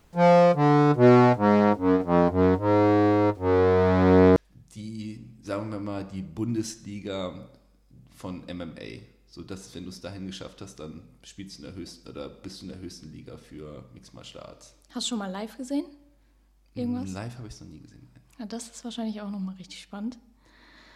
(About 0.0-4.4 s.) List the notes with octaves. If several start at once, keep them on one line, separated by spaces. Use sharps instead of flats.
F3
D3
B2
G#2
F#2
F2
F#2
G#2
F#2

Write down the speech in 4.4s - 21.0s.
die, sagen wir mal, die Bundesliga von MMA. So dass, wenn du es dahin geschafft hast, dann spielst du in der höchsten oder bist du in der höchsten Liga für Mixed Martial Arts. Hast du schon mal live gesehen? Irgendwas? Live habe ich es noch nie gesehen. Ja, das ist wahrscheinlich auch nochmal richtig spannend.